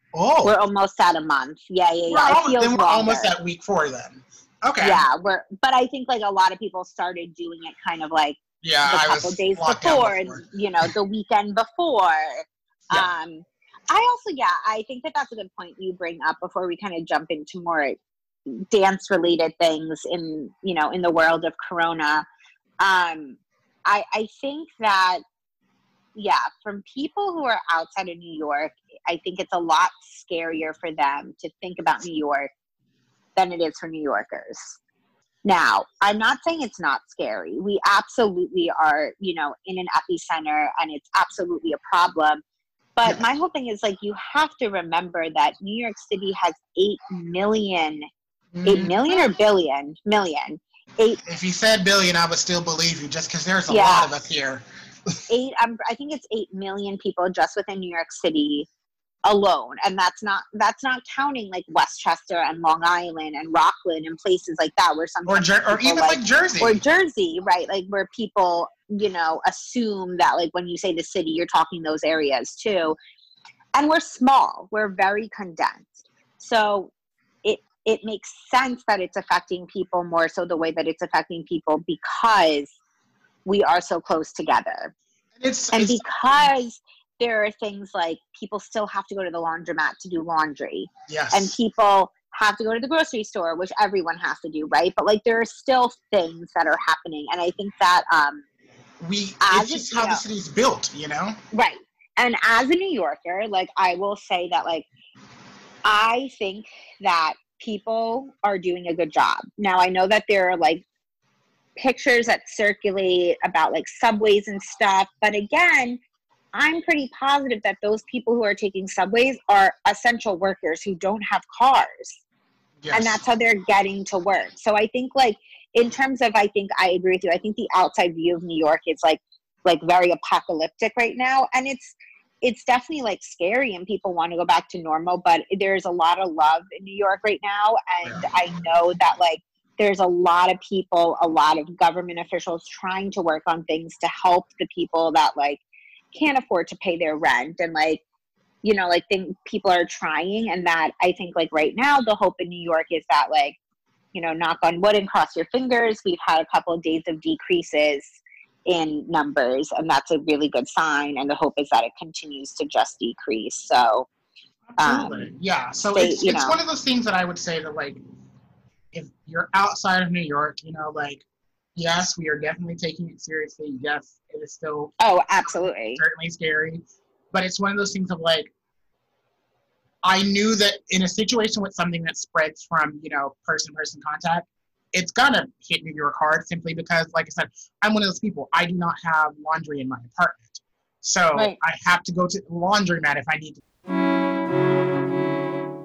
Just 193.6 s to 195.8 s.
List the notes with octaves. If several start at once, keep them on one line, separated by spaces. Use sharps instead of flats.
F#3 C#4 E4
C#3 F#3 C#4 E4
D3 F#3 C#4 E4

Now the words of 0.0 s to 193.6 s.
oh we're almost at a month yeah yeah We're yeah it almost, then we're almost at week four then. Okay. yeah we're but I think like a lot of people started doing it kind of like Yeah, I couple was days before, before. you know the weekend before Yeah. um i also yeah i think that that's a good point you bring up before we kind of jump into more dance related things in you know in the world of corona um i i think that yeah from people who are outside of new york i think it's a lot scarier for them to think about new york than it is for new yorkers now, I'm not saying it's not scary. We absolutely are, you know, in an epicenter and it's absolutely a problem. But my whole thing is like you have to remember that New York City has 8 million, 8 Mm, million or billion, million, 8 If you said billion, I would still believe you just because there's a Yeah. lot of us here. 8 um, I think it's 8 million people just within New York City alone and that's not that's not counting like Westchester and Long Island and Rockland and places like that where some Or, Jer- or even like, Jersey. or Jersey, right? Like where people, you know, assume that like when you say the city, you're talking those areas too. And we're small. We're very condensed. So it it makes sense that it's affecting people more so the way that it's affecting people because we are so close together. it's, And it's because there are things like people still have to go to the laundromat to do laundry Yes. and people have to go to the grocery store which everyone has to do right but like there are still things that are happening and i think that um we as it's just how the city's built, you know? right and as a new yorker like i will say that like i think that people are doing a good job now i know that there are like pictures that circulate about like subways and stuff but again i'm pretty positive that those people who are taking subways are essential workers who don't have cars Yes. and that's how they're getting to work. So I think like in terms of I think I agree with you. I think the outside view of New York is like like very apocalyptic right now and it's it's definitely like scary and people want to go back to normal, but there's a lot of love in New York right now and. I know that like there's a lot of people, a lot of government officials trying to work on things to help the people that like can't afford to pay their rent and like you know like think people are trying and that i think like right now the hope in new york is that like you know knock on wood and cross your fingers we've had a couple of days of decreases in numbers and that's a really good sign and the hope is that it continues to just decrease so um, yeah. So they- it's it's know. one of those things that I would say that like if you're outside of New York, you know, like yes, we are definitely taking it seriously. Yes, it is still oh absolutely certainly scary. But it's one of those things of like I knew that in a situation with something that spreads from, you know, person to person contact, it's gonna hit New York hard simply because, like I said, I'm one of those people. I do not have laundry in my apartment. So Right. I have to go to the laundromat if I need to